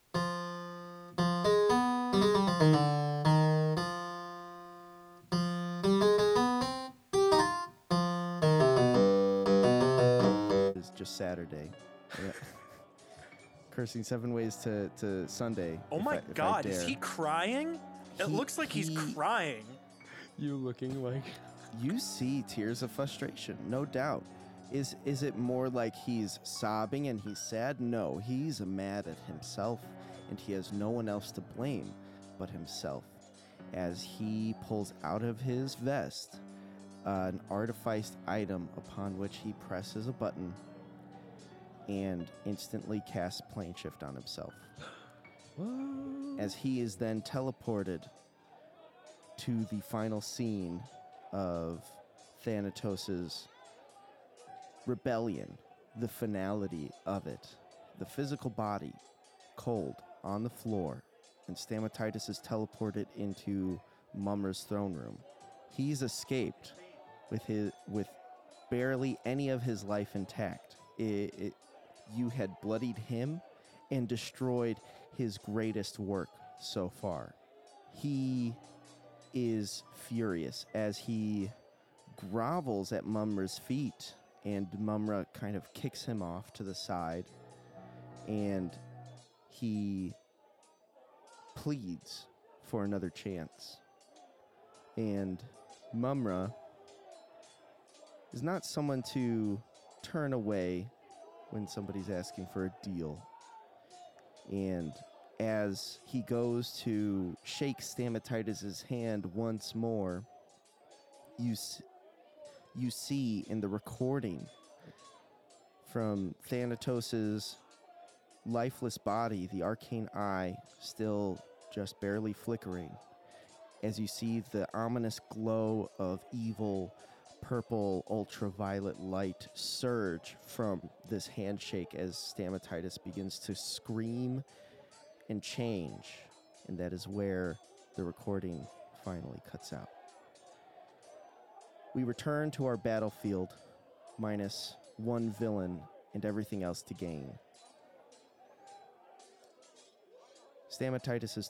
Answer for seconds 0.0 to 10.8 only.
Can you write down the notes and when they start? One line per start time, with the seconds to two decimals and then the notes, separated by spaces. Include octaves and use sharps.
0.15 F3
1.18 F3
1.45 G#3
1.70 B3
2.13 G3
2.22 G#3
2.35 G3
2.47 F3
2.60 D#3
2.73 D3
3.25 D#3
3.77 F3
5.32 F3
5.84 G3
6.01 G#3
6.18 G#3
6.36 B3
6.61 C4
7.13 G4
7.32 D#4
7.39 F4
7.91 F3
8.42 D#3
8.60 C3
8.77 B2
8.94 G2
9.46 G2
9.63 B2
9.81 C3
9.98 B2
10.20 G2
10.23 G#2
10.50 G2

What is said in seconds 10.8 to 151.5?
is just Saturday. Yeah. cursing seven ways to, to Sunday. Oh my I- god, is he crying? It He- looks like he's crying. You looking like You see tears of frustration, no doubt. Is is it more like he's sobbing and he's sad? No, he's mad at himself and he has no one else to blame but himself. As he pulls out of his vest an artificed item upon which he presses a button and instantly casts plane shift on himself. As he is then teleported to the final scene of Thanatos's rebellion, the finality of it. The physical body, cold, on the floor, and Stamatitis is teleported into Mumra's throne room. He's escaped with his with barely any of his life intact. It, it, you had bloodied him and destroyed his greatest work so far. He is furious as he grovels at Mumra's feet, and Mumra kind of kicks him off to the side, and he pleads for another chance. And Mumra is not someone to turn away when somebody's asking for a deal. And as he goes to shake Stamatitis' hand once more, you you see in the recording from Thanatos' lifeless body, the arcane eye still just barely flickering, as you see the ominous glow of evil purple ultraviolet light surge from this handshake as Stamatitis begins to scream and change And that is where the recording finally cuts out. We return to our battlefield, minus one villain and everything else to gain. Stamatitis'